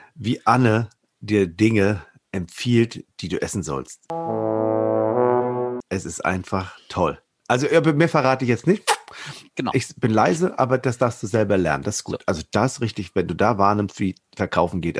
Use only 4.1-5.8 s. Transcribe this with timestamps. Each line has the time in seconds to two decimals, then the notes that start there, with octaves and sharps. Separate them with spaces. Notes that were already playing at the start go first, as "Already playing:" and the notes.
Already playing: E3
4.28 A2
4.56 B3
5.13 B2 B3
5.42 B2